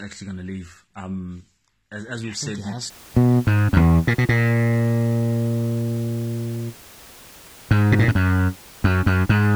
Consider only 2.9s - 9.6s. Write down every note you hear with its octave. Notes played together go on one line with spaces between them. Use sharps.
B2
G#2
F#2
E2
A#2
B2
A#2
G#2
B2
A#2
G#2
F#2
F#2
F#2
G#2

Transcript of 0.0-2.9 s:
actually going to leave. Um, as, as we've said, He has